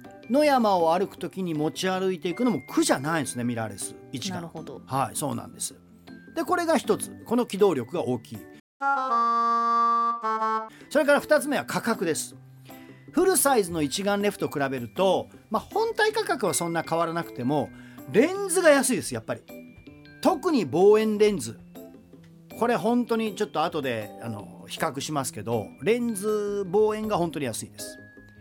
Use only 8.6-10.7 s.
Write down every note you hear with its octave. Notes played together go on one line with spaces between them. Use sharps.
C#4
C4
A#3
A3
A3